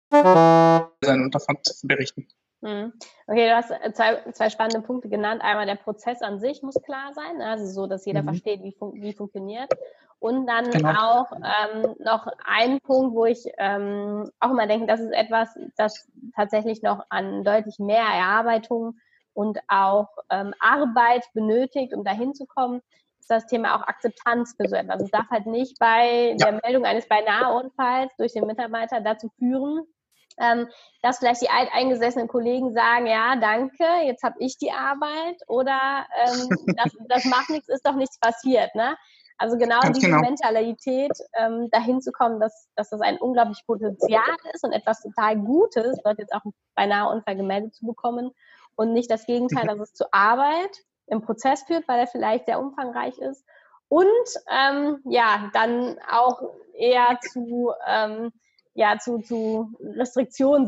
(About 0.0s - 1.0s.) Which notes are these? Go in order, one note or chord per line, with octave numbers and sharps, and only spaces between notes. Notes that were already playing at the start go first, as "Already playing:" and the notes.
D4
F#3
E3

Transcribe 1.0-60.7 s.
sein und davon zu berichten. Mhm. Okay, du hast zwei, zwei spannende Punkte genannt. Einmal der Prozess an sich muss klar sein, also so, dass jeder mhm. versteht, wie, fun wie funktioniert. Und dann genau. auch ähm, noch ein Punkt, wo ich ähm, auch immer denke, das ist etwas, das tatsächlich noch an deutlich mehr Erarbeitung und auch ähm, Arbeit benötigt, um dahin zu kommen, das Thema auch Akzeptanz für so etwas. Also es darf halt nicht bei ja. der Meldung eines Beinaheunfalls durch den Mitarbeiter dazu führen, ähm, dass vielleicht die alteingesessenen Kollegen sagen, ja, danke, jetzt habe ich die Arbeit oder ähm, das, das macht nichts, ist doch nichts passiert. Ne? Also genau Ganz diese genau. Mentalität, ähm, dahin zu kommen, dass, dass das ein unglaubliches Potenzial ist und etwas total Gutes, dort jetzt auch beinahe Unfall gemeldet zu bekommen und nicht das Gegenteil, dass es zur Arbeit im Prozess führt, weil er vielleicht sehr umfangreich ist. Und ähm, ja, dann auch eher zu, ähm, ja, zu, zu Restriktionen